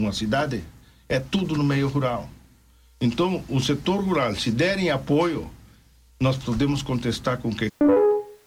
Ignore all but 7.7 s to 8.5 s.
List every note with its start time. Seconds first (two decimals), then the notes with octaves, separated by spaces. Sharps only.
7.81 D4
7.89 B4
7.96 G#4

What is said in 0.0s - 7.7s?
uma cidade? É tudo no meio rural. Então, o setor rural, se derem apoio, nós podemos contestar com que?